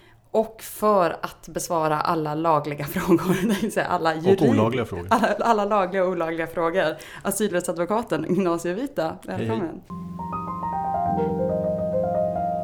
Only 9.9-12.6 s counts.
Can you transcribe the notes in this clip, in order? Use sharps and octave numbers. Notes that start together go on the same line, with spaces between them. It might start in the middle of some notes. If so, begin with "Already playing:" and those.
Already playing: F2 D#3 G3 C6
A#5
D#6
C6
A#5
G5
G5
F5
F2 D#3 G3 G5
A#4
A#4
C5
D#5
D#5
D#5
C5
F5
D#5
F5